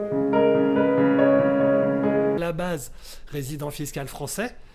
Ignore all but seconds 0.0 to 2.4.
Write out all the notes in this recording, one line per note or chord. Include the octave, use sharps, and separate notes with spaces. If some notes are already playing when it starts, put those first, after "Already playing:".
Already playing: G#3 G#4
C#3
G#3 A#4
C#3
G#3 B4
C#3
G#3 C#5
C#3
G#3 C#5
C#3
G#3 G#4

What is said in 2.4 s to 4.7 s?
la base résident fiscal français,